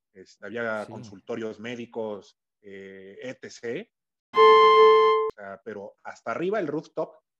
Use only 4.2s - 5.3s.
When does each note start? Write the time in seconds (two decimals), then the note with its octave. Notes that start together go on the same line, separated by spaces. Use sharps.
4.36 A4 C6
4.76 A4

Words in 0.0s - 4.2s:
este, había consultorios médicos, eh, etc.